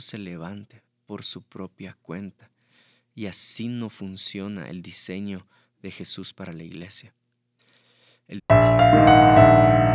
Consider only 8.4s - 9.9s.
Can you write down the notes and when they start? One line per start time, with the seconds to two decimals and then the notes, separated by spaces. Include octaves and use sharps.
8.50 A#1 E5
8.79 F5
8.93 G#2 D#3
9.07 F#5
9.36 A#1 E5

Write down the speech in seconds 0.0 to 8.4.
se levante por su propia cuenta. Y así no funciona el diseño de Jesús para la iglesia. El